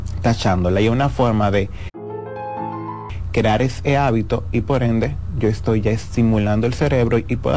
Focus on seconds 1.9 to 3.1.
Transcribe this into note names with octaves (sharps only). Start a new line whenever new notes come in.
A2 F3 G#4
A4
C5
G#5
A2 E3 A5
C6
B5